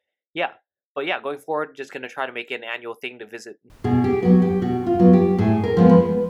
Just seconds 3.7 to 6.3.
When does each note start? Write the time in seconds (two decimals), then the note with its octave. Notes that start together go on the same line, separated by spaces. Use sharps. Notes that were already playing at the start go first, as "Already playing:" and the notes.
3.84 B2 G#4
4.04 G4
4.22 F#3 B3 F#4
4.42 G4
4.62 B2 F#4
4.86 F4
4.99 F#3 B3
5.13 G4
5.38 A2 G#4
5.64 A#4
5.77 F3 G#3 B3
5.89 B4